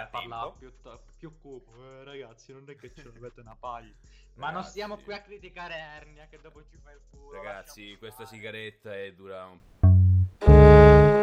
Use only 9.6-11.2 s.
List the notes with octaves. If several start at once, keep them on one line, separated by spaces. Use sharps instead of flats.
F#2
G1 C#2 D3 G#3